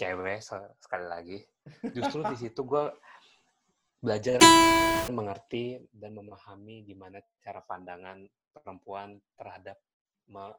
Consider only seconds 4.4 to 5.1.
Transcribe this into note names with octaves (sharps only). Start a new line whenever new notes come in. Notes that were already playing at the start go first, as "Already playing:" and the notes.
E4